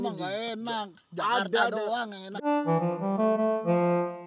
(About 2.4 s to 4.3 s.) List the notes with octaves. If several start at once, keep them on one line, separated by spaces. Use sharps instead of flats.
D4
E3
F3
G3
A3
A3
F3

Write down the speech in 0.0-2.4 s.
mah di- nggak enak. Jakarta ada, ada. doang yang enak.